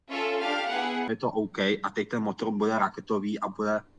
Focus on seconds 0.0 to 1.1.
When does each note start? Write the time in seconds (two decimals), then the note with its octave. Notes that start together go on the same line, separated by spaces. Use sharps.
0.09 C#4 F4 A4 E5
0.40 D4 G4 F5
0.69 B3 E4 G#4 F#5